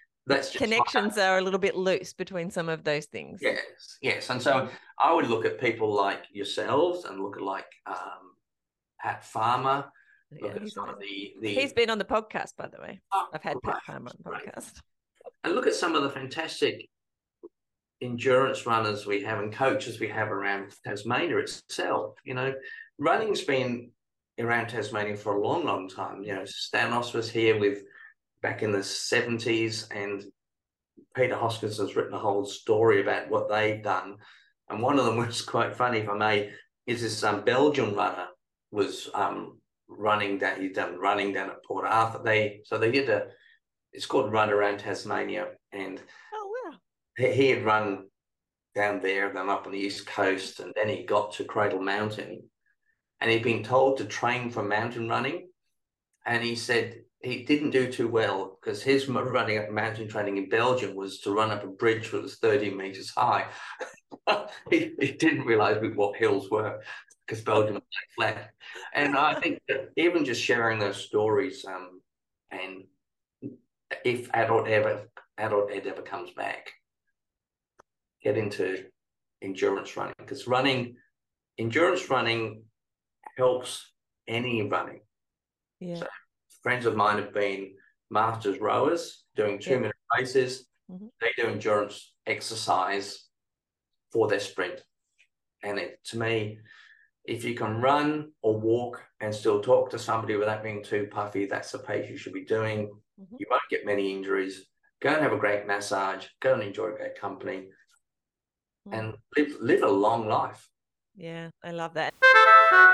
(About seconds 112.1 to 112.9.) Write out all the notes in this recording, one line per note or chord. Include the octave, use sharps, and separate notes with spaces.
C5
A4
E5
F#4